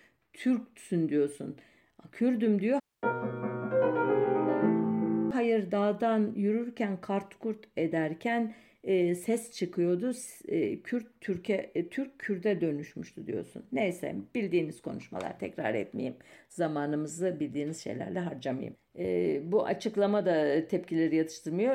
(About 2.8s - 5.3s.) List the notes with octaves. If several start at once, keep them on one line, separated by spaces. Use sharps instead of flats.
B2 A#4
B2
B2
B2
C5
D#3 B4
A#4
C3
G#4
C3 G4
D#4
C3
D4
E3 A3
A2
E3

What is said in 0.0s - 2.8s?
Türksün diyorsun. Kürdüm diyor.